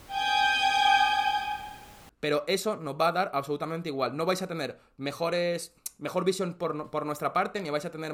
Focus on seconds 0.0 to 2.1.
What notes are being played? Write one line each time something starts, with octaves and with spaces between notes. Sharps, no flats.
G5 G#5 D#6 G6 G#6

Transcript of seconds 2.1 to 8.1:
Pero eso nos va a dar absolutamente igual. No vais a tener mejores mejor visión por, por, nuestra parte, ni vais a tener